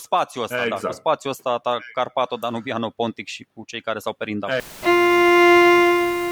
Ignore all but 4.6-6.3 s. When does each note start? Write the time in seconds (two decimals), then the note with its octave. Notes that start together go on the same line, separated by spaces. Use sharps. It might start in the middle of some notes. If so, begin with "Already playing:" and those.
4.84 F4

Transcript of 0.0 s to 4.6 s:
spațiul ăsta, exact. da, cu spațiul ăsta ta, Carpato, Danubiano, Pontic și cu cei care s-au perindat.